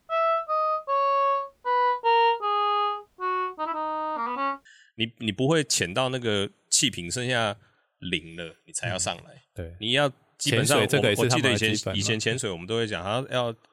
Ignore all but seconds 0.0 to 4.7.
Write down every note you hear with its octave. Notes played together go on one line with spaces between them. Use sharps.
E5
D#5
C#5
B4
A#4
G#4
F#4
D#4
E4
D#4
A#3
B3
C#4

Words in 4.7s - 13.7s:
你你不会潜到那个气瓶剩下零了，你才要上来。嗯、对，你要基本上我，我记得以前以前潜水我们都会讲，好像要